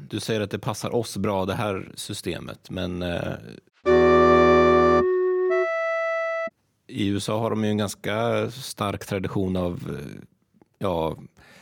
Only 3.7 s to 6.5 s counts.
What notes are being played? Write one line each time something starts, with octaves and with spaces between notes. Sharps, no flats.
E2 F#4 D5 D6
E5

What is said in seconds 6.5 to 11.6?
i USA har de ju en ganska stark tradition av eh, ja,